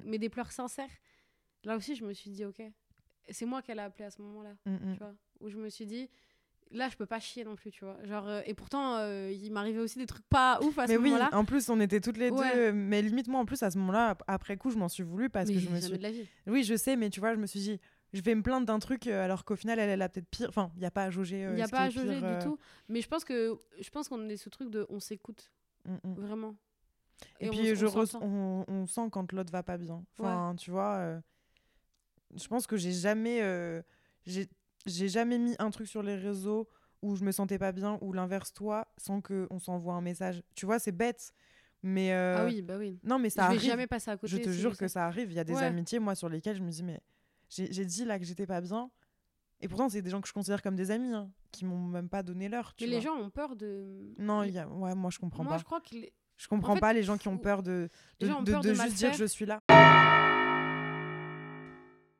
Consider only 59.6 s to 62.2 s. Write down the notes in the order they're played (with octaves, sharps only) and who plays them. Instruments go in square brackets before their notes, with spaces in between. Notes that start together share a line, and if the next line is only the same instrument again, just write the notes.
[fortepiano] G#1 E5 A#5